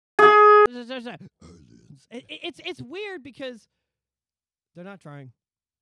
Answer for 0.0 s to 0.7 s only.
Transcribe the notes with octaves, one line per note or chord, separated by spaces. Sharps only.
G#4